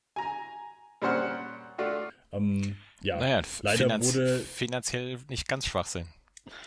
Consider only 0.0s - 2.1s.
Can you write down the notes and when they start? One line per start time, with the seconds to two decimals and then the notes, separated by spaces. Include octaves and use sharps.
0.16 G#5 A#5
1.02 A#2 G3 C#4 C5 F#5 F6
1.78 A3 D4 F4 F#4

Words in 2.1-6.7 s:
ähm, ja, naja, leider finanz wurde finanziell nicht ganz Schwachsinn.